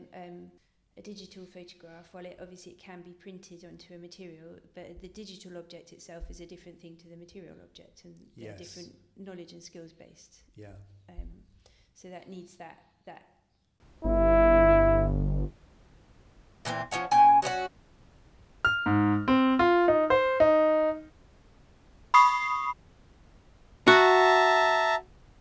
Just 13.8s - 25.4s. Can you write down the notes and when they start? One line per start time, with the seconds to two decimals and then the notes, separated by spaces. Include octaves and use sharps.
14.05 G1 E4
16.65 A#2 E3 B3 C4
16.91 F3 C#4 C#5 F#5
17.11 A#2 C#4 G5 G#5
17.42 F#3 C#4 D4 F#4
18.65 F6
18.86 G#2
19.28 C4
19.59 F4
19.88 D#4
20.10 C5
20.40 D#4
22.14 B5 C#6 D#6 C7
23.88 F#4 E5 A5 A#5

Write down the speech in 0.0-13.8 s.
um, um, a digital photograph, while it obviously it can be printed onto a material, but the digital object itself is a different thing to the material object, and Yes. different knowledge and skills based. Yeah. Um, so that needs that that